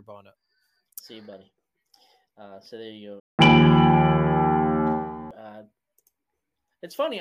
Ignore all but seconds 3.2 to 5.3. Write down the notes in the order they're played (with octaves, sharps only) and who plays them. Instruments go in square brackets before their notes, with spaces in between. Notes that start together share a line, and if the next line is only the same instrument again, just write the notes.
[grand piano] D#2 F3 G#5 B5 D7 F#7